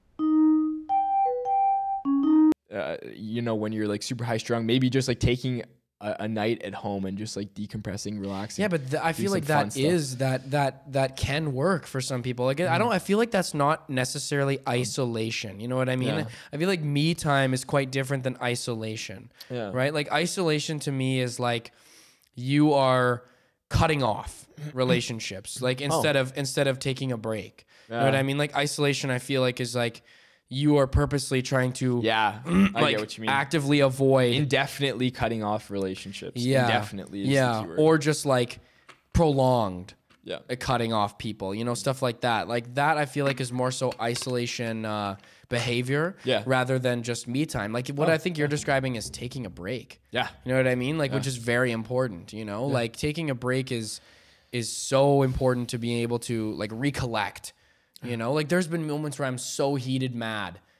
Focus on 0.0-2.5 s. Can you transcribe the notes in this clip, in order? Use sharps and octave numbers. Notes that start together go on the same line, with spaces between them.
D#4
G5
B4
G5
C#4
D#4